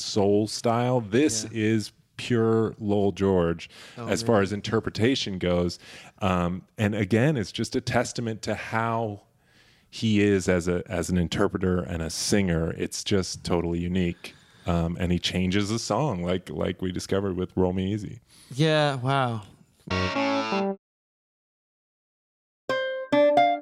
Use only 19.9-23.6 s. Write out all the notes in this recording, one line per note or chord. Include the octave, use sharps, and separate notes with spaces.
F#2 C#4 D#4
A2 C#4
G3
C5
D4
F5